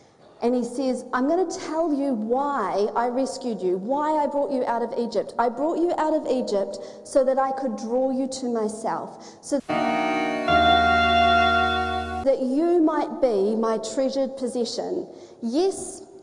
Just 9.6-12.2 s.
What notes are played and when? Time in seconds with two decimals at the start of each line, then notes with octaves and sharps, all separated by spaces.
9.69 D#3 A#3 D4 F#4 E5
10.48 D#2 F5